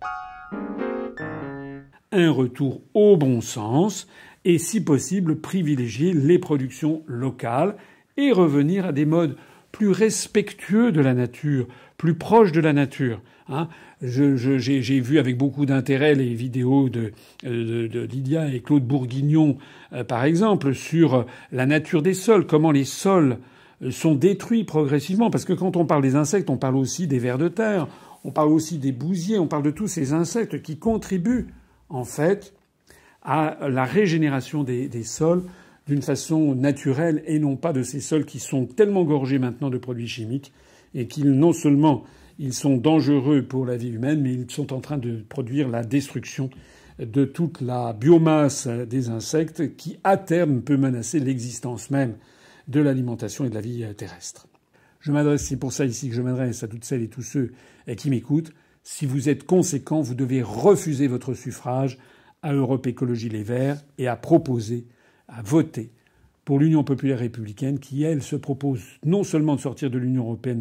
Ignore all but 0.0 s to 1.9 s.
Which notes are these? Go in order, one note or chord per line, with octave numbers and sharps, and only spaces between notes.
F#5 G#5 C#6 D#6 F6
G3 G#3 A#3 C#4 D4
A#3 C4 F#4 G#4 A#4 C5
A1 D#3 A6
C#3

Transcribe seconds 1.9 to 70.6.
un retour au bon sens et, si possible, privilégier les productions locales et revenir à des modes plus respectueux de la nature, plus proches de la nature. Hein. J'ai vu avec beaucoup d'intérêt les vidéos de, de, Lydia et Claude Bourguignon, euh, par exemple, sur la nature des sols, comment les sols euh, sont détruits progressivement. Parce que quand on parle des insectes, on parle aussi des vers de terre, on parle aussi des bousiers, on parle de tous ces insectes qui contribuent, en fait, à la régénération des, des sols d'une façon naturelle et non pas de ces sols qui sont tellement gorgés maintenant de produits chimiques et qu'ils non seulement ils sont dangereux pour la vie humaine, mais ils sont en train de produire la destruction de toute la biomasse des insectes qui, à terme, peut menacer l'existence même de l'alimentation et de la vie terrestre. Je m'adresse, c'est pour ça ici que je m'adresse à toutes celles et tous ceux qui m'écoutent. Si vous êtes conséquents, vous devez refuser votre suffrage à Europe Écologie Les Verts et à proposer, à voter pour l'Union populaire républicaine qui, elle, se propose non seulement de sortir de l'Union européenne,